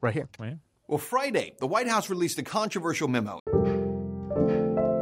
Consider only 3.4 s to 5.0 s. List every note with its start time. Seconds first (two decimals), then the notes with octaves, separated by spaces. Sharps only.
3.47 A4
3.53 F2 C3 G3 G4 A#4
4.30 D5
4.35 D3 F3 A3 C4 A4 C5
4.77 C5 E5